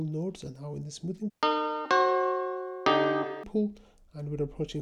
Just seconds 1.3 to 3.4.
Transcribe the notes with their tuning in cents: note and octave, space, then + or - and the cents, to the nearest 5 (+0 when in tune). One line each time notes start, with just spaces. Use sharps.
D#4 -35 A#4 -35
F#4 +0 C5 +35
D3 -20 D#4 +0 G4 +0